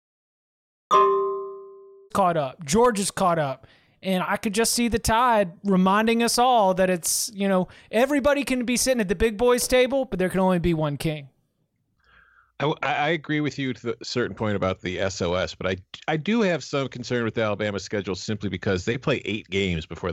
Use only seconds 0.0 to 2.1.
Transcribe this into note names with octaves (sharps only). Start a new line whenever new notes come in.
G4 D#5 C6 D6 D#6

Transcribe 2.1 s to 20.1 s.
caught up. Georgia's caught up. And I could just see the tide reminding us all that it's, you know, everybody can be sitting at the big boys table, but there can only be one king. I, I, agree with you to a certain point about the SOS, but I I do have some concern with the Alabama schedule simply because they play eight games before